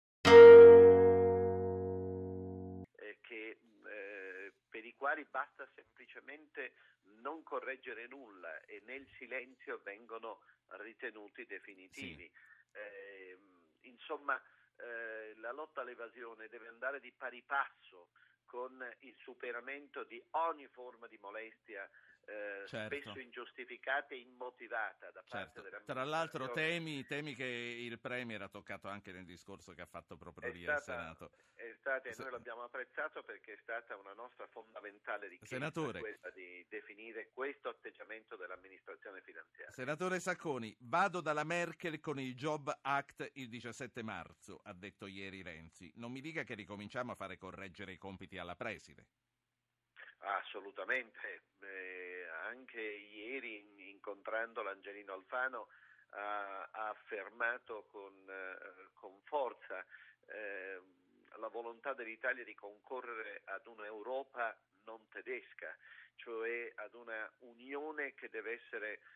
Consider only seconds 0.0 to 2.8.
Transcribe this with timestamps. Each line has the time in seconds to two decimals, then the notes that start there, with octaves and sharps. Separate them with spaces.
0.25 F#2 A#3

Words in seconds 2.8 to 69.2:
eh, che, eh, per i quali basta semplicemente non correggere nulla e nel silenzio vengono ritenuti definitivi. Sì. Ehm, insomma, eh, la lotta all'evasione deve andare di pari passo con il superamento di ogni forma di molestia eh, certo. spesso ingiustificata e immotivata da certo. parte Tra l'altro temi, temi, che il Premier ha toccato anche nel discorso che ha fatto proprio lì al Senato. È stata, e noi l'abbiamo apprezzato perché è stata una nostra fondamentale richiesta Senatore, questa di definire questo atteggiamento dell'amministrazione finanziaria. Senatore Sacconi, vado dalla Merkel con il Job Act il 17 marzo, ha detto ieri Renzi. Non mi dica che ricominciamo a fare correggere i compiti alla preside. Assolutamente, eh, anche ieri incontrando l'Angelino Alfano ha, ha affermato con, eh, con forza eh, la volontà dell'Italia di concorrere ad un'Europa non tedesca, cioè ad una unione che deve essere